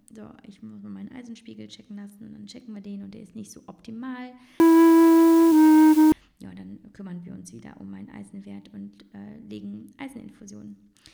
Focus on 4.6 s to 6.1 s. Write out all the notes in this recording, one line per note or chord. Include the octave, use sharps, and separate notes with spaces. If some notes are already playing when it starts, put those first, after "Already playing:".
Already playing: E4
D#4
D#4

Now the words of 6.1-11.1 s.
ja, dann kümmern wir uns wieder um meinen Eisenwert und äh, legen Eiseninfusionen.